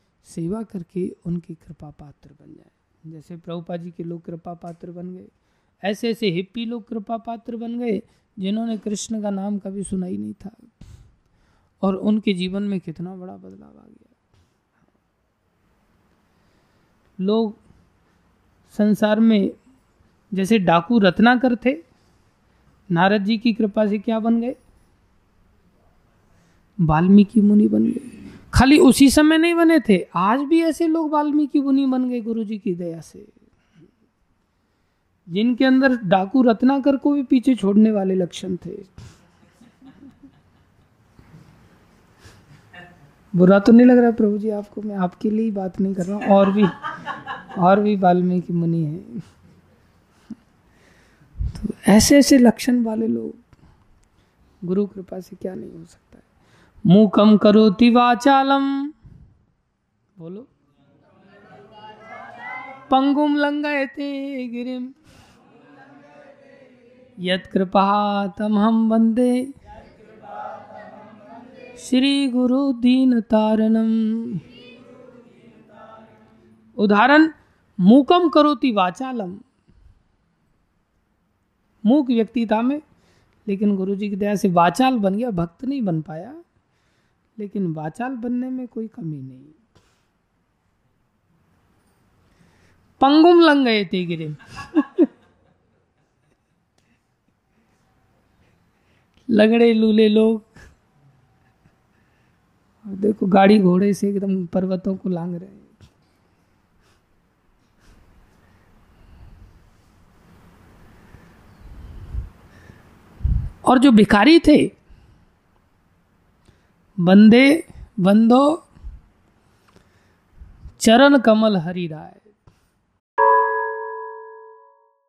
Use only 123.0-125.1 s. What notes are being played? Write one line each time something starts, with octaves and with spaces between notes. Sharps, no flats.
A4 C#5 A#5 B5 C#6 G#6